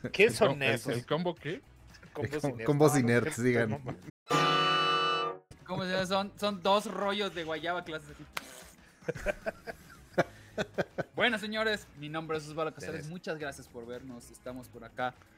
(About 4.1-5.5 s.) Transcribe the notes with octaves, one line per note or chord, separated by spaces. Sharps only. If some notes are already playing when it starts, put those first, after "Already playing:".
F#2 D#3 E3 F#3 A#3 D6 E6 F#6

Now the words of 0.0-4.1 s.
¿Qué ¿El, son el- esos? el combo qué? Combos Com- combos no, digan. no, no.